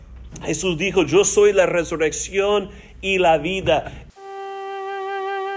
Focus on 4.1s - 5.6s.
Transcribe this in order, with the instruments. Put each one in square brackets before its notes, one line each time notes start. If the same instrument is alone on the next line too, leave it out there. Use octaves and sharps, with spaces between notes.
[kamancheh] G4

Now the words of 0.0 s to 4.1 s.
Jesús dijo, yo soy la resurrección y la vida.